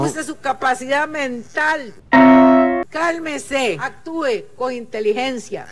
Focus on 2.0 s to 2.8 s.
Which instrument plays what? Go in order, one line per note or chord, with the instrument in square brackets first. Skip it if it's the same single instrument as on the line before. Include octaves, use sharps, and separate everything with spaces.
[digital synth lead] C4 [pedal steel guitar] F4 C#5 A#5 [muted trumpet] E5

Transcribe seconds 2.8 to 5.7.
Cálmese. Actúe con inteligencia.